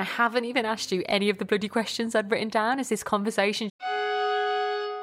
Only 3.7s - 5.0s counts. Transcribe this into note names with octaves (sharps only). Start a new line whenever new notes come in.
G#4 F#5